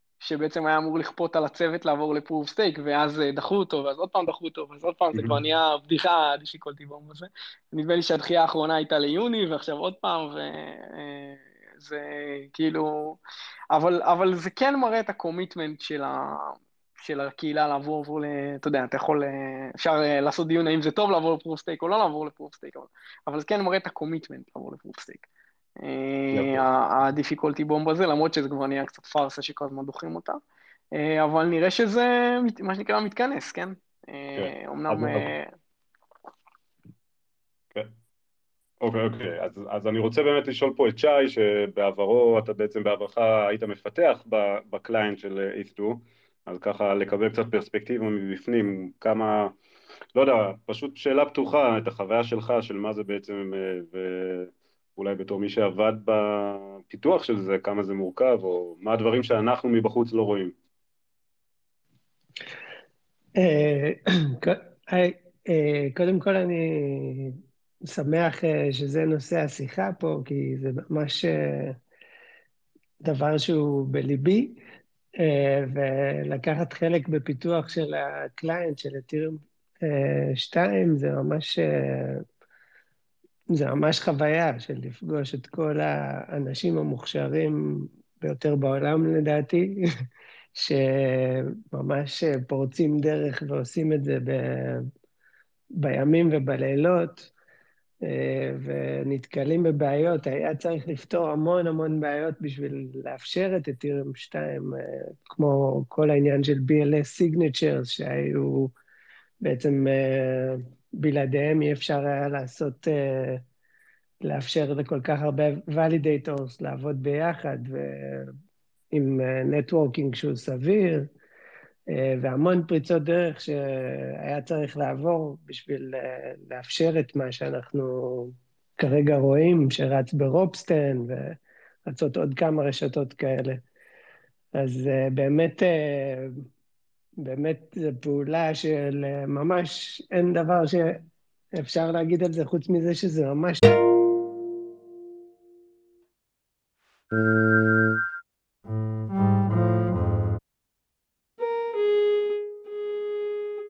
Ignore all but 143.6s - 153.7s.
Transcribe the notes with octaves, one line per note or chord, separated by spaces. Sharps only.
F4 A#4
A2 F6 G6
A2
G#2 G3
A2 F3
F2 G#2
A#4
G#4
G#4